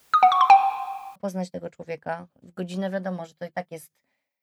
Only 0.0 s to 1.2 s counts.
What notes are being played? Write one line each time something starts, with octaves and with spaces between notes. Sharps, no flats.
D#6
F#5
C#6
C6
G5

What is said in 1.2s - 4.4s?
poznać tego człowieka. W godzinę wiadomo, że to i tak jest,